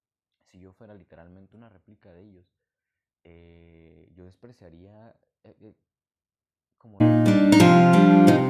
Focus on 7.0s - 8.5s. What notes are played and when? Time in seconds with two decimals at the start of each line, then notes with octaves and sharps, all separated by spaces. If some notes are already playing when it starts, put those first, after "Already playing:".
Already playing: A#2 D#4
7.26 G3 D4
7.52 D#4
7.60 C3 F3 F4
7.93 G3 D4
8.27 C3 D#4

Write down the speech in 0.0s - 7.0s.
si yo fuera literalmente una réplica de ellos, eh, yo despreciaría, eh, como